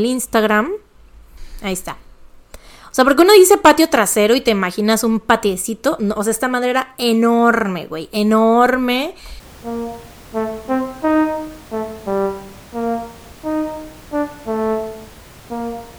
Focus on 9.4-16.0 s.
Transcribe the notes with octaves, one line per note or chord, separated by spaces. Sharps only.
A#3
A3
C4
D#4
A3
G3
A#3
D#4
D4
A3
A#3